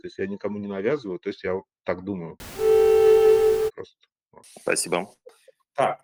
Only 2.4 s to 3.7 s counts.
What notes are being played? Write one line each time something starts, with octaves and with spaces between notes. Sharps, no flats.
G4 A4